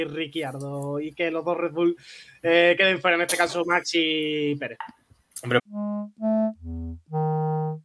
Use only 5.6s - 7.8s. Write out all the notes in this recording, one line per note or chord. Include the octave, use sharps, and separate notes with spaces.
G#3
A3
E2
D#3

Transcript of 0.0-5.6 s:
Ricciardo y que los dos Red Bull eh, queden fuera, en este caso Max y Pérez? Hombre,